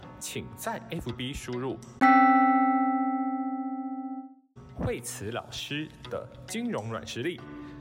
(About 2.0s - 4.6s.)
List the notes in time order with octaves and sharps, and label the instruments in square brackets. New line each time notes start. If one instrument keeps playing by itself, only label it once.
[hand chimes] C4 C#4 G5 E6 B6